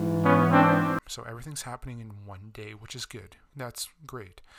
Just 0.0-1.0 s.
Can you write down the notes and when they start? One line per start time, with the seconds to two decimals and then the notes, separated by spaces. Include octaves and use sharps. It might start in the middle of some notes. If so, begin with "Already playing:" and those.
Already playing: G#2 E3
0.24 B3 C#4
0.51 C4 D4